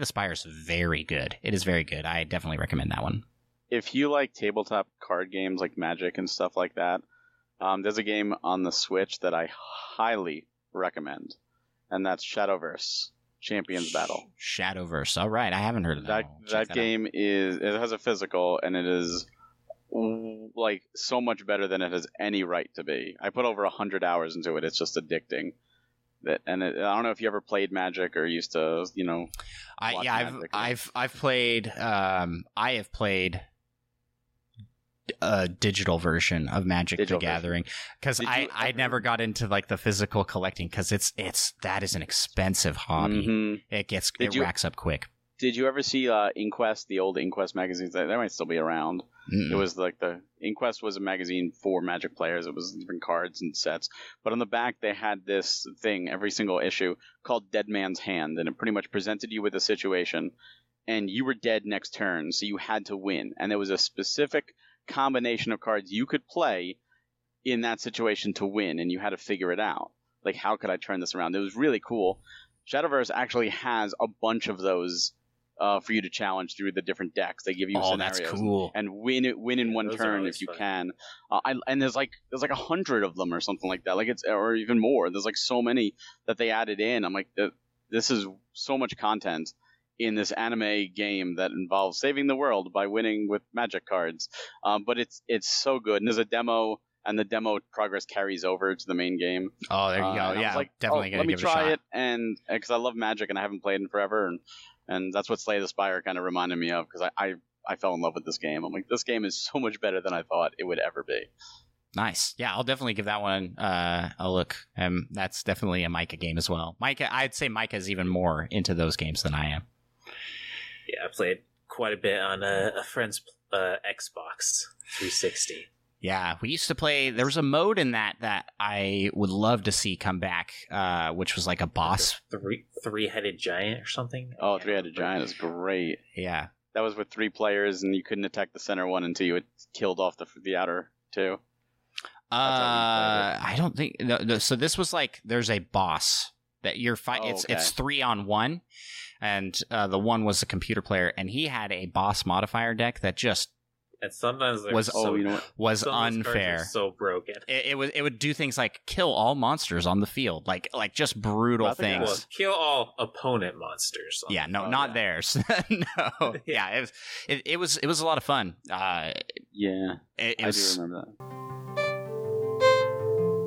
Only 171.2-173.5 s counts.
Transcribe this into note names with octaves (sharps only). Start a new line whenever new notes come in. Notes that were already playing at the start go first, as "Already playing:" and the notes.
Already playing: C3 G3
C4
C3
G3
D5
C3
A3
A2
C4
A2 C5
A3
A2
F3